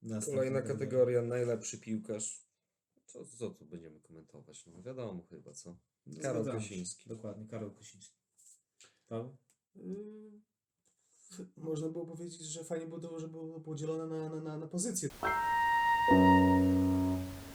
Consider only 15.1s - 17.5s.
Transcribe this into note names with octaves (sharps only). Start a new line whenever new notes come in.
A#5 E6 G6 C7
F#2 B4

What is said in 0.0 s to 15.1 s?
Kolejna kategoria, najlepszy piłkarz. Co, co tu będziemy komentować? No wiadomo chyba, co? No, Karol zgadzamy się. Kosiński. Dokładnie, Karol Kosiński. Paweł? Yy, Można było powiedzieć, że fajnie było, to, żeby było podzielone na, na, na, na pozycje,